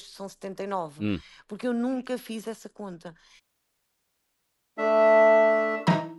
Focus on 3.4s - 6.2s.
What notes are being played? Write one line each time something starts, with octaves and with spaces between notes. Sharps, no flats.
A3 D4 E5
E3 D#4 A#5